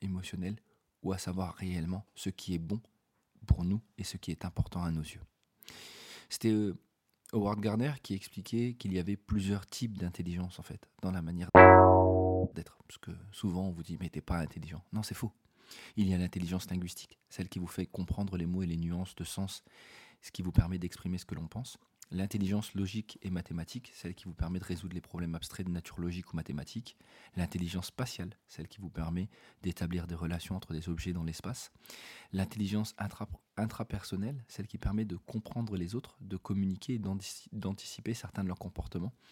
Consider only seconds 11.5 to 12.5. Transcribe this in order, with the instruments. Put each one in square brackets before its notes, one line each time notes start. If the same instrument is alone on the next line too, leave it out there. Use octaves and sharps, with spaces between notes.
[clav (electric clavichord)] F#2 F#3 E4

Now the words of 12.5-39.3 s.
d'être. Parce que souvent on vous dit mais t'es pas intelligent. Non, c'est faux. Il y a l'intelligence linguistique, celle qui vous fait comprendre les mots et les nuances de sens, ce qui vous permet d'exprimer ce que l'on pense. L'intelligence logique et mathématique, celle qui vous permet de résoudre les problèmes abstraits de nature logique ou mathématique. L'intelligence spatiale, celle qui vous permet d'établir des relations entre des objets dans l'espace. L'intelligence intrapersonnelle, celle qui permet de comprendre les autres, de communiquer et d'anticiper certains de leurs comportements.